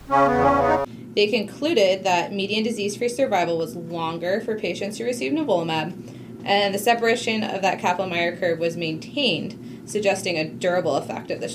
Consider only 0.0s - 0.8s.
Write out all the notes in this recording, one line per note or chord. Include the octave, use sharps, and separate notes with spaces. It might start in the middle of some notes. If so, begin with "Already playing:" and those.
C#3 C#4
B3
E2
C#4
C#3
B3
D#4